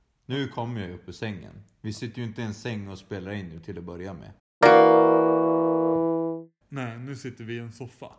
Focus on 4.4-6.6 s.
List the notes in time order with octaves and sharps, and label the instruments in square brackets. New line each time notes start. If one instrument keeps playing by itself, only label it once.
[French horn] E3 [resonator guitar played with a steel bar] A#3 F#4 [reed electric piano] A#4 D5 F5